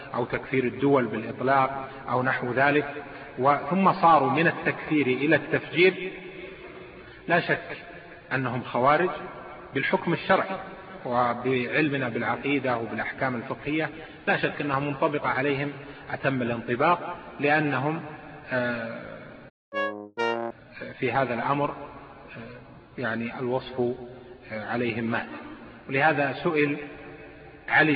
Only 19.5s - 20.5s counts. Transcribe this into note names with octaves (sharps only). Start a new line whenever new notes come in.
G#2 C#5
A#2 A#4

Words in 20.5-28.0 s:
في هذا الأمر يعني الوصف آه، عليهم مات. ولهذا سئل علي